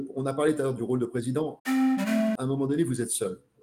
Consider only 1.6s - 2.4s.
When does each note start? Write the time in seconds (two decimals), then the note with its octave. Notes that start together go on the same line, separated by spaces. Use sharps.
1.66 C4
1.98 G3
2.06 A3